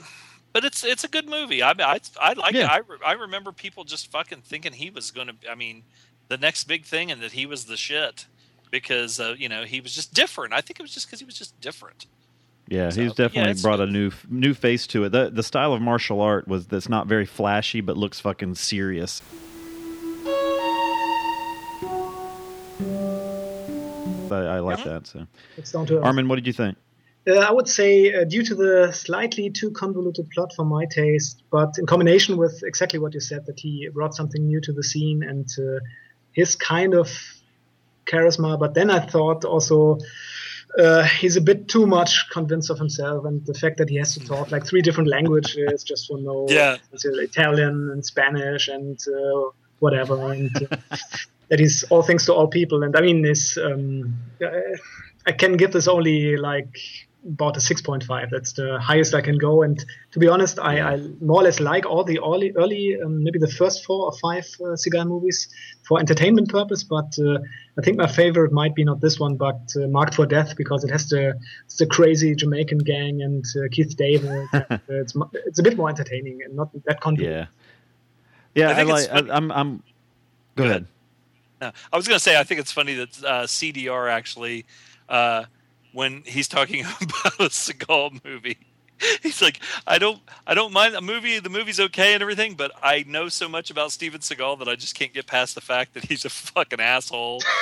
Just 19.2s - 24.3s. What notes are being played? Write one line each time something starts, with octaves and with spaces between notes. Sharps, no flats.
E4
C#5
A#5
F#4
G3
D4
F#3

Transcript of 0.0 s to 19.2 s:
but it's it's a good movie. I I, I like Yeah. it. I, re- I remember people just fucking thinking he was going to. I mean, the next big thing, and that he was the shit because uh, you know he was just different. I think it was just because he was just different. Yeah, So, he's but yeah, definitely brought a new new face to it. The the style of martial art was that's not very flashy, but looks fucking serious.